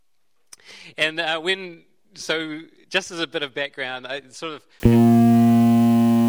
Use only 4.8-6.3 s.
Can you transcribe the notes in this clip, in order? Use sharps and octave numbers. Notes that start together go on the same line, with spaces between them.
A#2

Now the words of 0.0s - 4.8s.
And uh, when, so just as a bit of background, I sort of,